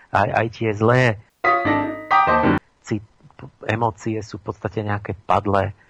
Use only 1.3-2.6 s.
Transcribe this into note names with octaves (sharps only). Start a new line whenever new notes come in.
F4 C#5 D#6 B6
G#1 D4 D#4 A4 A#6
D#4
G5 A#5 D6 D#6 B6
D#2 C5 D#5 A5 D6
F#2 D3 D#3 F#3 G3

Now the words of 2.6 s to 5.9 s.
cit, emócie sú v podstate nejaké padlé